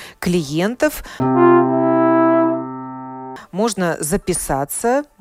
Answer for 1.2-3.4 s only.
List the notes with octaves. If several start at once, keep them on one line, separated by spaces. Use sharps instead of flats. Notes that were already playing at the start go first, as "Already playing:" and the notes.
Already playing: C3
F4
E4